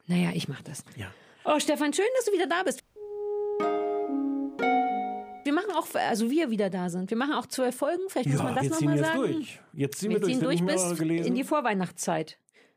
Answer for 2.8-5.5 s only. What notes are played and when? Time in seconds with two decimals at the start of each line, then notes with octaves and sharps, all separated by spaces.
2.97 G#4
3.60 D#4 F5
4.08 C#4
4.59 C4 A#4 F#5
4.90 G#3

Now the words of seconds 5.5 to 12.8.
Wir machen auch, also wir wieder da sind. Wir machen auch zwölf Folgen. Vielleicht muss man das wir nochmal sagen. durch. Jetzt ziehen wir, Wir durch. ziehen durch nicht mehr bis in die Vorweihnachtszeit.